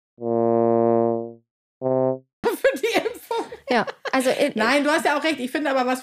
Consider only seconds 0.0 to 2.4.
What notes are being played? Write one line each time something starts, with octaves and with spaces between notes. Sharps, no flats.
A#2
C3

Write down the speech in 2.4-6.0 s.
für die Impfung. Ja, also äh, Nein, du hast ja auch recht. Ich finde aber, was